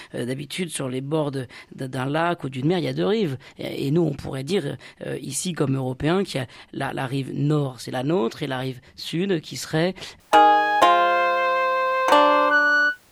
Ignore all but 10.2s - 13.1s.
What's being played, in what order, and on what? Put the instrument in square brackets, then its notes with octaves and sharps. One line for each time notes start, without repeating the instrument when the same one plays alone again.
[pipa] D#3 G#4 [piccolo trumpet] G#5
[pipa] G#3 F4 [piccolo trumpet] C5
[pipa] F#3 D4
[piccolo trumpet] F#6